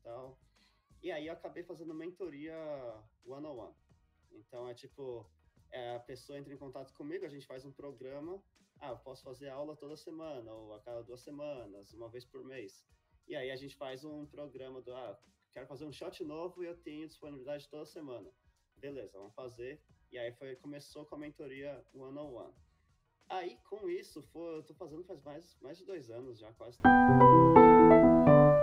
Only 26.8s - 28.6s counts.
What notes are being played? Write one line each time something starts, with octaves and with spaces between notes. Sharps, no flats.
B3 G5 G6
C3
B4 B5
E3
B3 A4 A5
E3
E5
B3
D3 D5